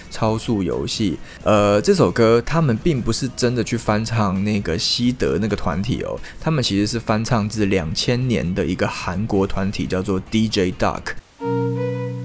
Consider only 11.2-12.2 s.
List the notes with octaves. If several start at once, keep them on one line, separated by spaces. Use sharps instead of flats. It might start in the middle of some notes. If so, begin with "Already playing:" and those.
B2 F#3 C#4 A#4
B4